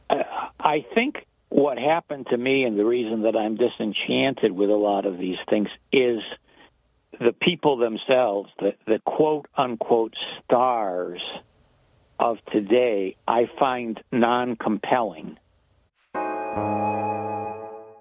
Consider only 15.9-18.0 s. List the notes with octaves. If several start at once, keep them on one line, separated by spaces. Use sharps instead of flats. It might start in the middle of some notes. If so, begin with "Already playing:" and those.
A2 D#4 F#4 C5 G#5
G#2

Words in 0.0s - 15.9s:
I- think what happened to me, and the reason that I'm disenchanted with a lot of these things is the people themselves, the the quote unquote stars of today. I find non compelling.